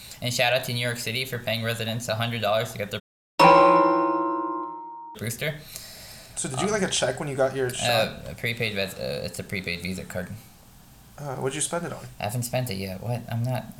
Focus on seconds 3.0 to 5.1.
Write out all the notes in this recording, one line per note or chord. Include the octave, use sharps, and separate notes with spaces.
E3 F3 D#4 B4 C#5 G5 A#5 C6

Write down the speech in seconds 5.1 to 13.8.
booster. so did you get, like a check when you got your shot? Uh, a prepaid. Uh, it's a prepaid Visa card. Uh, what'd you spend it on? I haven't spent it yet. What? I'm not.